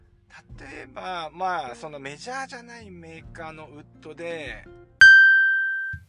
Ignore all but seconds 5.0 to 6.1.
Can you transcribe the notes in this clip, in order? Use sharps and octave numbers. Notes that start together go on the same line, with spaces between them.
G6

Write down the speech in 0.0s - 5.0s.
例えば、まあ、そのメジャーじゃないメーカーのウッドで、